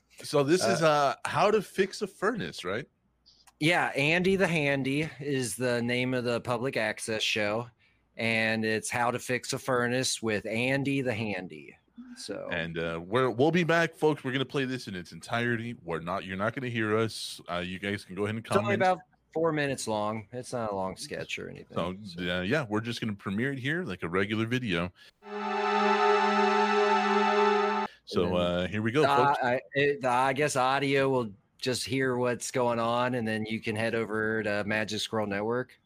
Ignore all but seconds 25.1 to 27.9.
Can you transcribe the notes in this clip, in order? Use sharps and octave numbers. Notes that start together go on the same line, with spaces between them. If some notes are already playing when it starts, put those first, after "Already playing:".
G#3 G4 G#4 F#5 A5 E6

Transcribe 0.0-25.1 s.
so this is uh how to fix a furnace, right? Yeah, Andy the Handy is the name of the public access show, and it's how to fix a furnace with Andy the Handy. So And uh, we're we'll be back, folks. We're gonna play this in its entirety. We're not. You're not gonna hear us. Uh, you guys can go ahead and comment. it's only about four minutes long. It's not a long sketch or anything. so So- uh, yeah, we're just gonna premiere it here like a regular video.